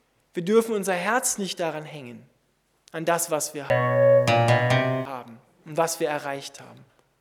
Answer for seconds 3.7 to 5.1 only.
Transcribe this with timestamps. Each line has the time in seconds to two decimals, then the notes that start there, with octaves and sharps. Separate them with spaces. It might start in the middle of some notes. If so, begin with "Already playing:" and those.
Already playing: B2 C#5
4.27 A#2
4.48 B2
4.70 C3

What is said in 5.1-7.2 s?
haben und was wir erreicht haben,